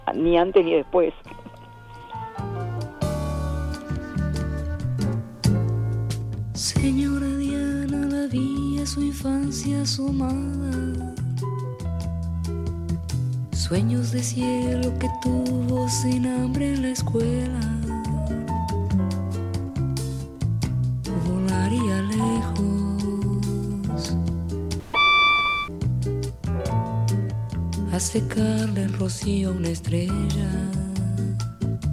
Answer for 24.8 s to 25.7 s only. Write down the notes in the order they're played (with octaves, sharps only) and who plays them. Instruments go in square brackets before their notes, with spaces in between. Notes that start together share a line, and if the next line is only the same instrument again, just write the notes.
[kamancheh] D6